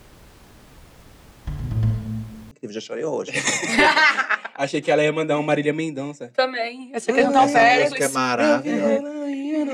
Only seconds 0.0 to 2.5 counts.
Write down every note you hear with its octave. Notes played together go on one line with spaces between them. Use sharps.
D3
B2
A2
A3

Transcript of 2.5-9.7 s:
incrível, já chorei hoje. Achei que ela ia mandar um Marília Mendonça. Também. Essa aqui não essa música é maravilhosa.